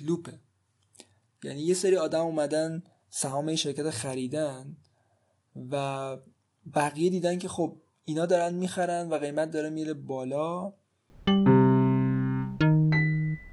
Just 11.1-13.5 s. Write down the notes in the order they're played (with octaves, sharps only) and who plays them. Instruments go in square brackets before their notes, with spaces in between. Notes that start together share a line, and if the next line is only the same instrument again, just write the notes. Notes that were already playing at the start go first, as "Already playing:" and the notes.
[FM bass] G3 [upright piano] F#7
[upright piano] C3
[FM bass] D#3
[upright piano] B6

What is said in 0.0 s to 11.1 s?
loop ه. یعنی یه سری آدم اومدن سهام شرکت خریدن و بقیه دیدن که خب اینا دارن می‌خرن و قیمت داره میره بالا